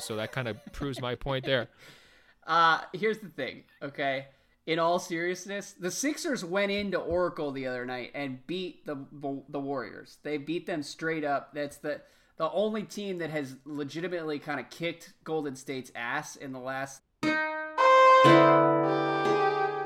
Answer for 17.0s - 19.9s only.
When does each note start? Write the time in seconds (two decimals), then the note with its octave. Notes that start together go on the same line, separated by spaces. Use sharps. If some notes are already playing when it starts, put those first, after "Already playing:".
17.23 D#4
17.78 C5
18.24 D3 B3 E4
18.85 G4
19.25 G#4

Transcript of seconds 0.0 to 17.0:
So that kind of proves my point there. Uh, here's the thing, okay? In all seriousness, the Sixers went into Oracle the other night and beat the the Warriors. They beat them straight up. That's the the only team that has legitimately kind of kicked Golden State's ass in the last